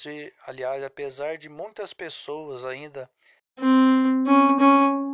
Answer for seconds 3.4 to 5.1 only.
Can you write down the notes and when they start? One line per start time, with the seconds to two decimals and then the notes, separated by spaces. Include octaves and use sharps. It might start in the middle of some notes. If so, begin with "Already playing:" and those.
3.60 C4
4.26 C#4
4.59 C#4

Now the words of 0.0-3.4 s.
de, aliás, apesar de muitas pessoas ainda